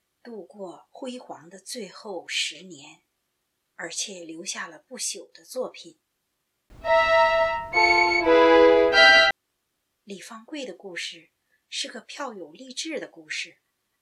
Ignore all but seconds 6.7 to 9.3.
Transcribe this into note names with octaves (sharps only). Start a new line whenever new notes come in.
E5 A#5
F4 A4 C#7
E4 G#4 B4
E5 G5 F6 G6 B6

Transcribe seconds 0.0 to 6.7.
度过辉煌的最后十年，而且留下了不朽的作品。